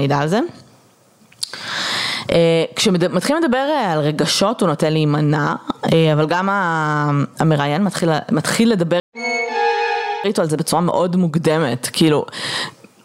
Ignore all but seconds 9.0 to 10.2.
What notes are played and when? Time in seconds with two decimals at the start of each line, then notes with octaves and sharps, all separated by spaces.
9.17 A#3 B3 C#7
9.51 G#4 A#4 F#5 G#5 A5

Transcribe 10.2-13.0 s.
איתו על זה בצורה מאוד מוקדמת, כאילו,